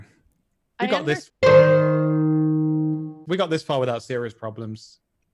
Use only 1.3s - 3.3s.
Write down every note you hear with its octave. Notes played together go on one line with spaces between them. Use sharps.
D#3 C5